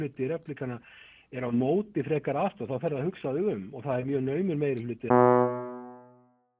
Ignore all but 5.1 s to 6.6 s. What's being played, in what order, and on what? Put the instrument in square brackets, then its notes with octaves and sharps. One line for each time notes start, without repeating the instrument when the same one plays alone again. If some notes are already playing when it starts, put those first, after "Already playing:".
Already playing: [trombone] B2